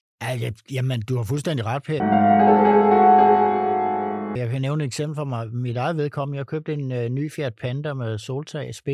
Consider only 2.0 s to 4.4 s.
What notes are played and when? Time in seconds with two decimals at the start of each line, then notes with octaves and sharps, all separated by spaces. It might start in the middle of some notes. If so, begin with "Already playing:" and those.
Already playing: G#2 F#3 A3 F#5
2.12 F5
2.29 F#5
2.39 G#4
2.47 A4
2.65 G#4
2.91 F#4
3.19 G#4